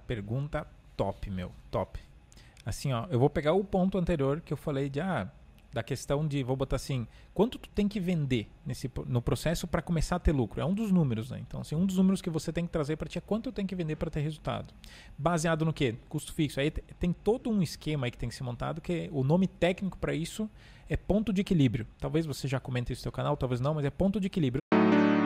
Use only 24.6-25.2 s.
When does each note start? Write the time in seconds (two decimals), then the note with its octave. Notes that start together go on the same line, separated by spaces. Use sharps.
24.72 A2 F#3 A3 D#4
24.92 D4